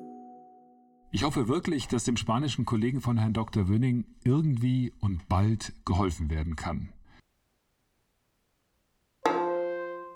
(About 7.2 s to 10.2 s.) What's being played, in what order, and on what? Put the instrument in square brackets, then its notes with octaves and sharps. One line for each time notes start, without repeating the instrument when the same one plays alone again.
[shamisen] F3 [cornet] C5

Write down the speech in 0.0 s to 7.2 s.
Ich hoffe wirklich, dass dem spanischen Kollegen von Herrn Dr. Wöning irgendwie und bald geholfen werden kann.